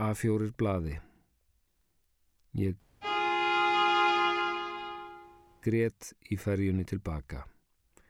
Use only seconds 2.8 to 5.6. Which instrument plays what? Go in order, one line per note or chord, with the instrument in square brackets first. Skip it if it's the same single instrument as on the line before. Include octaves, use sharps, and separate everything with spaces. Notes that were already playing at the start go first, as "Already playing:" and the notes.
[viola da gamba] F4 G#4